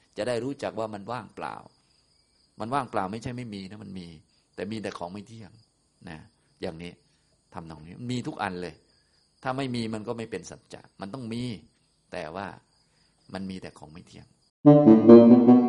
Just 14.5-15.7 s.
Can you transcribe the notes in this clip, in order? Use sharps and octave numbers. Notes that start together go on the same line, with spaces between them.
D3
A2
A#2
B2
B2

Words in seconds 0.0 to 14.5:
จะได้รู้จักว่ามันว่างเปล่ามันว่างเปล่าไม่ใช่ไม่มีนะมันมีแต่มีแต่ของไม่เที่ยงนะอย่างนี้ทำตรงนี้มีทุกอันเลยถ้าไม่มีมันก็ไม่เป็นสัจจะมันต้องมีแต่ว่ามันมีแต่ของไม่เที่ยง